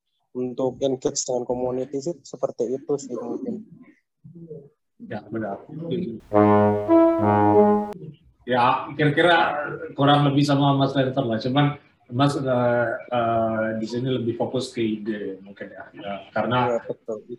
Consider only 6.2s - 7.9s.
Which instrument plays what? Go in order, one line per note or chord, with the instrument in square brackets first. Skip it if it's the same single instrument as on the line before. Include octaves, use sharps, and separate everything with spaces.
[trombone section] G#2
E4
G#2
G#3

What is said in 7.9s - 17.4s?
Ya kira-kira kurang lebih sama Mas Lenter lah. Cuman Mas uh, uh, di sini lebih fokus ke ide mungkin ya, ya karena ya, betul.